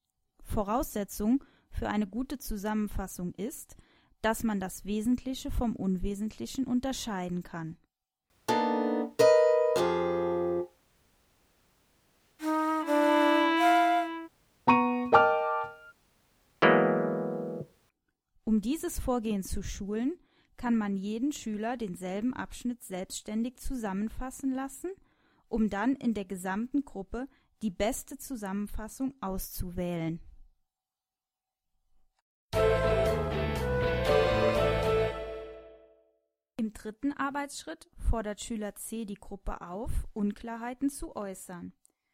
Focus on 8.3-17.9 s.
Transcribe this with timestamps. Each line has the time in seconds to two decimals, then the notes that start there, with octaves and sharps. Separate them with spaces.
8.48 A#3 B3 D4 D#4 A4
9.19 A#4 B4 D#5
9.76 F2 F3 G4 G#4
12.41 D#4
12.86 D4 E4
13.59 F5
14.67 B3 A#5 C#6 D#7
15.12 A#4 D#5 G5 A5 D6 F6
16.62 E3 F#3 G#3 A#3 B3